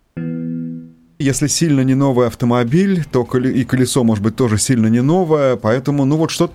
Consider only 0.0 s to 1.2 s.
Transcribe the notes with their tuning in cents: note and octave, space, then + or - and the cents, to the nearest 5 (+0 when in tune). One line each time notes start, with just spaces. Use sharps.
E3 +0 B3 +0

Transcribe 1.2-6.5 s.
если сильно не новый автомобиль, то и колесо может быть тоже сильно не новое, поэтому, ну вот что-то